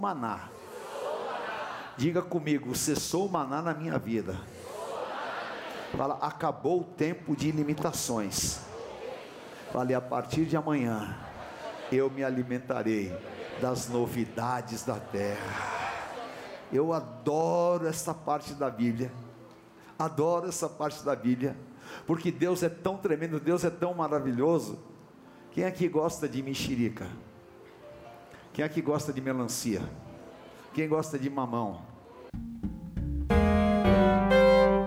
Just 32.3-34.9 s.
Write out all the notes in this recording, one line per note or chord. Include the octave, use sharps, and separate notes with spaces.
A#3
E3 F3
C#2 D4
F#1 E2 G#3 A#3 G#4
G#1 F3 G3 B3 D4 F#4
C5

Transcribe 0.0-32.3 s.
maná. Diga comigo: cessou o maná na minha vida. Fala, acabou o tempo de limitações. Fale, a partir de amanhã, eu me alimentarei das novidades da terra. Eu adoro essa parte da Bíblia. Adoro essa parte da Bíblia, porque Deus é tão tremendo, Deus é tão maravilhoso. Quem aqui gosta de mexerica? Quem aqui gosta de melancia? Quem gosta de mamão?